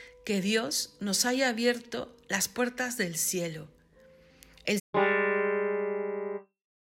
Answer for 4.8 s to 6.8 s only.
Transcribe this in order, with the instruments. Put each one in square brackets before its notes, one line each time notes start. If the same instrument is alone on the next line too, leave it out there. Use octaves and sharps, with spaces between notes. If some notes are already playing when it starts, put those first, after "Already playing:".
[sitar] G3 G#3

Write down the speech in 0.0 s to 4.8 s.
que Dios nos haya abierto las puertas del cielo el